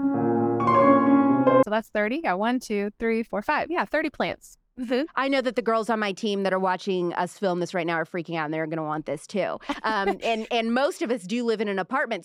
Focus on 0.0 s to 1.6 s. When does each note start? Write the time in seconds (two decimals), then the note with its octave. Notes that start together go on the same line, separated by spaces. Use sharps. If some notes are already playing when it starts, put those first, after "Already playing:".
Already playing: C#4
0.14 A#2
0.37 A#2
0.60 A#2 C#6
0.67 C6
0.74 C#5 C#6
0.83 C#4
1.06 C#4
1.29 C3
1.47 C5 C6